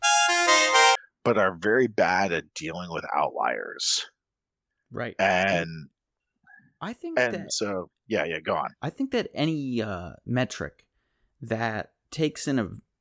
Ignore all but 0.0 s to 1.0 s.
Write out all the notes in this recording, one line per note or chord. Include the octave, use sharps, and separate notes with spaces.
F5 G#5
F4
D#4 C5
A#4 C5 G5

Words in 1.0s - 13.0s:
but are very bad at dealing with outliers. Right. And I think and that so yeah, yeah, go on. I think that any uh, metric that takes in a